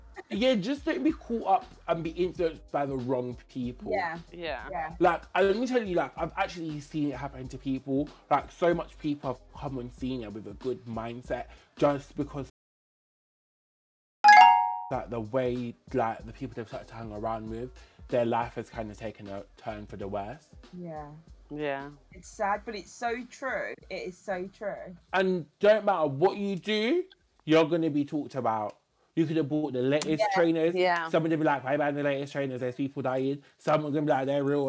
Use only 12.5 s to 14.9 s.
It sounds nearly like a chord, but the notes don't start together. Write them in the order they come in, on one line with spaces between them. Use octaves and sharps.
G#5 G#6 C7 F#5 A#5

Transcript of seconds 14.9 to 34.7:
like, the way, like, the people they've started to hang around with, their life has kind of taken a turn for the worse. Yeah. Yeah. It's sad, but it's so true. It is so true. And don't matter what you do, you're going to be talked about. You could have bought the latest Yeah. trainers. Yeah. Someone would be like, why buy the latest trainers? There's people dying. Someone's going to be like, they're real.